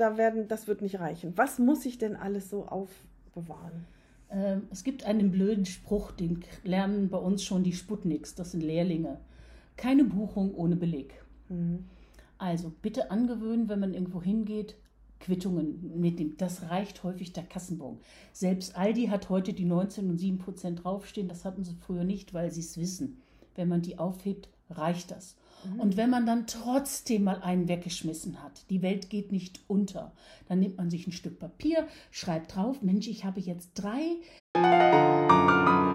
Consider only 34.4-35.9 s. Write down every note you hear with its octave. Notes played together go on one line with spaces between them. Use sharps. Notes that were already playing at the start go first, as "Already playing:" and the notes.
F3 G#5
F#5
F5
D#5 F#5
D3 F#5 A#5
F#2 A#5 D6
D6 F6
F#2 B5 D#6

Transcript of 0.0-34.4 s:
da werden, das wird nicht reichen. Was muss ich denn alles so aufbewahren? Ähm, es gibt einen blöden Spruch, den lernen bei uns schon die Sputniks, das sind Lehrlinge. Keine Buchung ohne Beleg. Mhm. Also bitte angewöhnen, wenn man irgendwo hingeht, Quittungen mitnehmen. Das reicht häufig der Kassenbon. Selbst Aldi hat heute die 19 und 7 Prozent draufstehen. Das hatten sie früher nicht, weil sie es wissen. Wenn man die aufhebt, reicht das. Mhm. Und wenn man dann trotzdem mal einen weggeschmissen hat, die Welt geht nicht unter, dann nimmt man sich ein Stück Papier, schreibt drauf, Mensch, ich habe jetzt drei